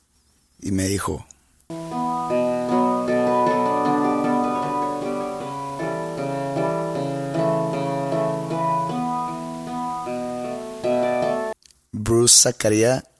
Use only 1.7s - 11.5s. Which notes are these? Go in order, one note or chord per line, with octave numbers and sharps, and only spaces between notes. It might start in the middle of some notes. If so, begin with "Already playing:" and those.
Already playing: E3
B3
B2
F#3 B3
B2 A4
B4
F#3 B3 A4
D4
D3 D4
G4
G3 B3 A4
B4
C#5
D3 B4
C#5
G3 B3 G4
C#5
C#3 B4
E3 G3 A4
C#3
E3 G3 A4
C#3
E3 A3
C#3
E3 A3
E3 B4
B3 B4
E3
B3
B2
A3
B2 E5
D5
A3 A4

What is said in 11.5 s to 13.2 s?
Bruce sacaría